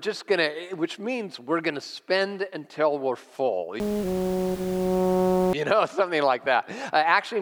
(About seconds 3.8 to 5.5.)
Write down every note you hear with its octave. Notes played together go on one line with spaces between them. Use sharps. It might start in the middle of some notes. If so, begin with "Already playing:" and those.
Already playing: G#3
F#3
F#3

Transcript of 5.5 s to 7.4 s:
you know, something like that. Uh, actually,